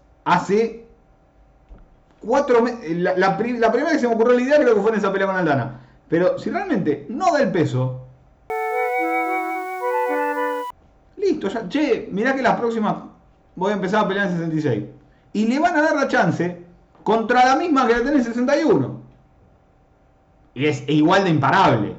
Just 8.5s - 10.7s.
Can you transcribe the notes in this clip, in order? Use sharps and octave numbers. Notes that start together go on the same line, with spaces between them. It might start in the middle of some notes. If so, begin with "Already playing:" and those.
Already playing: A4 F#5
B4
E4
F#4
F#4
B4 B5
A5
D4 F#5
A5
B4 B5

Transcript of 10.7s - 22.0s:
listo, ya, che, mirá que las próximas voy a empezar a pelear en 66. Y le van a dar la chance contra la misma que la tiene en 61. Y es igual de imparable.